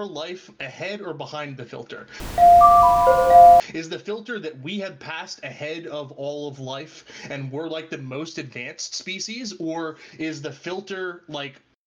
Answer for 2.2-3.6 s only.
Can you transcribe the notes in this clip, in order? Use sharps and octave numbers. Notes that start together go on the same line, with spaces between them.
F5
D6
B5
C5
F5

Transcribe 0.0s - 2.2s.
life ahead or behind the filter?